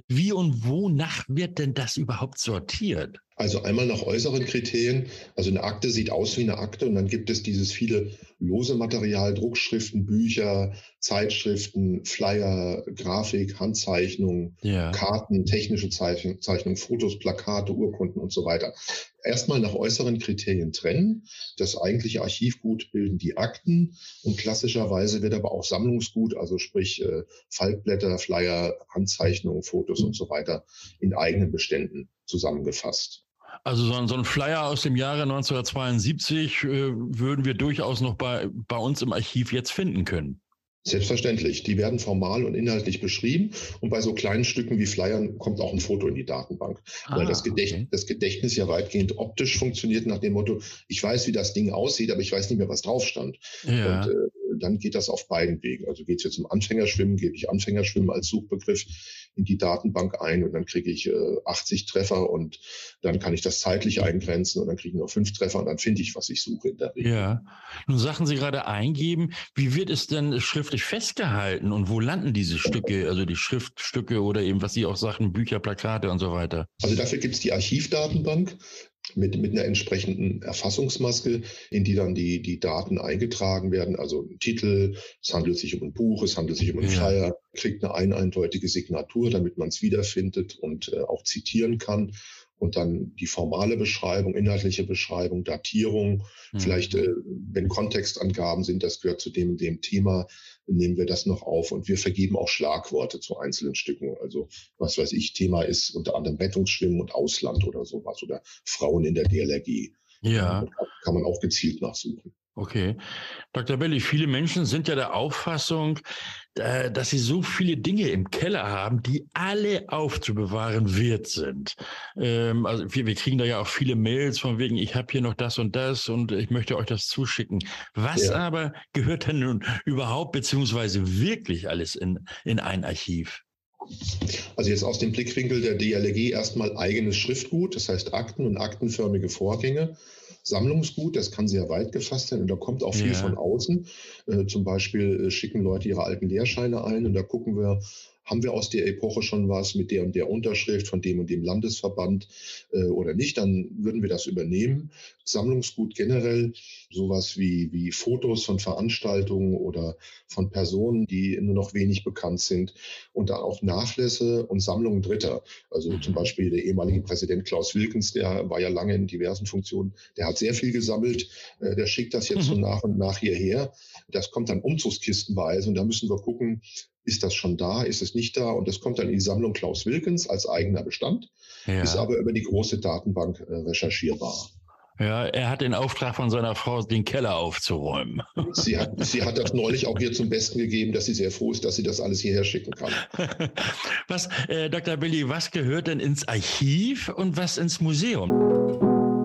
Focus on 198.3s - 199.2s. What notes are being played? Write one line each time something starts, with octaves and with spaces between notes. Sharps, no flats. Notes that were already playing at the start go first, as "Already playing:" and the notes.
Already playing: B2 G#3 B3
G#4
B4
B2 G#3 B3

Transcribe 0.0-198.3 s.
Wie und wonach wird denn das überhaupt sortiert? Also einmal nach äußeren Kriterien. Also eine Akte sieht aus wie eine Akte und dann gibt es dieses viele lose Material, Druckschriften, Bücher, Zeitschriften, Flyer, Grafik, Handzeichnungen, ja. Karten, technische Zeichnungen, Fotos, Plakate, Urkunden und so weiter. Erstmal nach äußeren Kriterien trennen. Das eigentliche Archivgut bilden die Akten und klassischerweise wird aber auch Sammlungsgut, also sprich äh, Faltblätter, Flyer, Handzeichnungen, Fotos und so weiter in eigenen Beständen zusammengefasst. Also so ein, so ein Flyer aus dem Jahre 1972 äh, würden wir durchaus noch bei, bei uns im Archiv jetzt finden können. Selbstverständlich. Die werden formal und inhaltlich beschrieben. Und bei so kleinen Stücken wie Flyern kommt auch ein Foto in die Datenbank. Ah, weil das, Gedächt okay. das Gedächtnis ja weitgehend optisch funktioniert nach dem Motto, ich weiß, wie das Ding aussieht, aber ich weiß nicht mehr, was drauf stand. Ja. Und äh, dann geht das auf beiden Wegen. Also geht es jetzt um Anfängerschwimmen, gebe ich Anfängerschwimmen als Suchbegriff in die Datenbank ein und dann kriege ich äh, 80 Treffer und dann kann ich das zeitlich eingrenzen und dann kriege ich noch fünf Treffer und dann finde ich, was ich suche in der Regel. Ja. Nun sagten Sie gerade eingeben. Wie wird es denn schriftlich festgehalten und wo landen diese Stücke, also die Schriftstücke oder eben, was Sie auch sagten, Bücher, Plakate und so weiter? Also dafür gibt es die Archivdatenbank mit, mit einer entsprechenden Erfassungsmaske, in die dann die, die Daten eingetragen werden. Also ein Titel, es handelt sich um ein Buch, es handelt sich um einen Flyer, kriegt eine ein eindeutige Signatur, damit man es wiederfindet und äh, auch zitieren kann. Und dann die formale Beschreibung, inhaltliche Beschreibung, Datierung, mhm. vielleicht, äh, wenn Kontextangaben sind, das gehört zu dem, dem Thema, nehmen wir das noch auf und wir vergeben auch Schlagworte zu einzelnen Stücken. Also was weiß ich, Thema ist unter anderem Rettungsschwimmen und Ausland oder sowas oder Frauen in der DLRG. Ja. Da kann man auch gezielt nachsuchen. Okay. Dr. Belli, viele Menschen sind ja der Auffassung, äh, dass sie so viele Dinge im Keller haben, die alle aufzubewahren wert sind. Ähm, also wir, wir kriegen da ja auch viele Mails von wegen, ich habe hier noch das und das und ich möchte euch das zuschicken. Was ja. aber gehört denn nun überhaupt beziehungsweise wirklich alles in, in ein Archiv? Also jetzt aus dem Blickwinkel der DLG erstmal eigenes Schriftgut, das heißt Akten und aktenförmige Vorgänge. Sammlungsgut, das kann sehr weit gefasst sein und da kommt auch viel ja. von außen. Äh, zum Beispiel äh, schicken Leute ihre alten Lehrscheine ein und da gucken wir, haben wir aus der Epoche schon was mit der und der Unterschrift von dem und dem Landesverband äh, oder nicht, dann würden wir das übernehmen. Sammlungsgut generell, sowas wie, wie Fotos von Veranstaltungen oder von Personen, die nur noch wenig bekannt sind und dann auch Nachlässe und Sammlungen Dritter. Also mhm. zum Beispiel der ehemalige Präsident Klaus Wilkens, der war ja lange in diversen Funktionen, der hat sehr viel gesammelt, äh, der schickt das jetzt mhm. so nach und nach hierher. Das kommt dann umzugskistenweise und da müssen wir gucken, ist das schon da, ist es nicht da? Und das kommt dann in die Sammlung Klaus Wilkens als eigener Bestand, ja. ist aber über die große Datenbank äh, recherchierbar. Ja, er hat den Auftrag von seiner Frau, den Keller aufzuräumen. Sie hat, sie hat das neulich auch hier zum Besten gegeben, dass sie sehr froh ist, dass sie das alles hierher schicken kann. Was, äh, Dr. Billy, was gehört denn ins Archiv und was ins Museum?